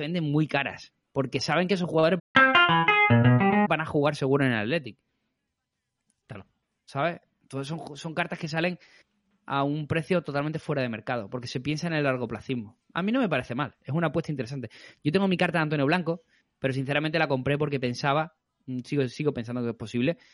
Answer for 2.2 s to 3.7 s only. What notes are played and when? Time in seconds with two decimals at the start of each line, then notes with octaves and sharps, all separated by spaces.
2.36 C4
2.55 F4
2.69 E3
2.88 G#4
3.10 A#2
3.24 B2
3.40 G3
3.52 G#3